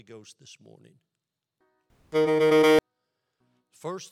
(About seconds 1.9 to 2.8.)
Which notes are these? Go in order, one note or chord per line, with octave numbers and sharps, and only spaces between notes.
D#3
D#3
D#3
D#3
D#3